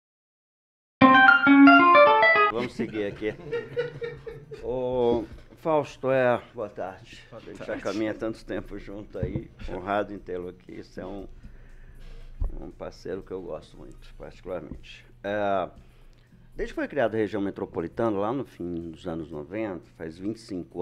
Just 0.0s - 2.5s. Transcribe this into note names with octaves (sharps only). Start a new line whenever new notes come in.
C4
G5
F6
C#4
F5
F4
D5
A4
E5
G#4